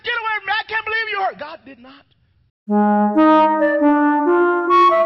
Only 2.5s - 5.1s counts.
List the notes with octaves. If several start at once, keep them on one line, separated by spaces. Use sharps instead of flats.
G#3
D#4
D5
D4
F4
C#6
E5